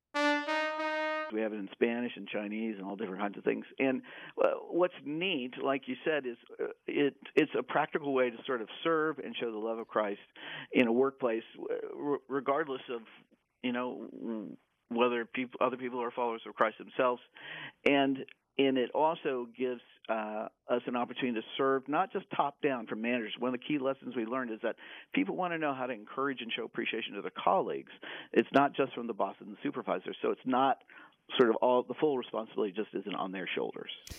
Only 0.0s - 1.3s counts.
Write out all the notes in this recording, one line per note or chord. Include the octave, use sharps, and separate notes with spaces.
D4
D#4
D#4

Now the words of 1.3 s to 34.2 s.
We have it in Spanish and Chinese and all different kinds of things. And uh, what's neat, like you said, is uh, it it's a practical way to sort of serve and show the love of Christ in a workplace, regardless of you know whether people, other people are followers of Christ themselves. And and it also gives uh, us an opportunity to serve not just top down from managers. One of the key lessons we learned is that people want to know how to encourage and show appreciation to their colleagues. It's not just from the boss and the supervisor. So it's not sort of all the full responsibility just isn't on their shoulders.